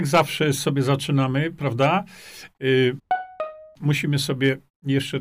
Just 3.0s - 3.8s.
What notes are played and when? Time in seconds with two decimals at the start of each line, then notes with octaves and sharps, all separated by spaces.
3.11 F#5
3.40 D#5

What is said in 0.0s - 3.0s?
jak zawsze sobie zaczynamy, prawda? Y,